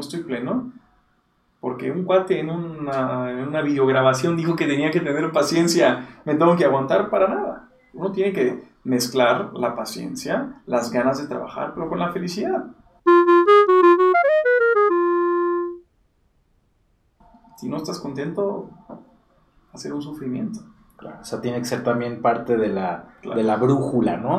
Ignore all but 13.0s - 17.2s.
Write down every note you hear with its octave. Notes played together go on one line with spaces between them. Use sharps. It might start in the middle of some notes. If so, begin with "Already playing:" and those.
F4
F4
G#4
F#4
F4
F#4
F5
C#5
D#5
B4
A#4
G#4
F4